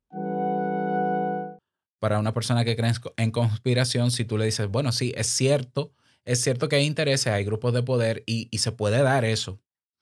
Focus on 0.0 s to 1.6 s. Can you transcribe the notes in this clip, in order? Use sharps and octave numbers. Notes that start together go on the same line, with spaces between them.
E3 G3 C#4 A4 B4 F#5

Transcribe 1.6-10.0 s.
para una persona que cree en conspiración, si tú le dices, bueno, sí, es cierto, es cierto que hay intereses, hay grupos de poder y, y se puede dar eso.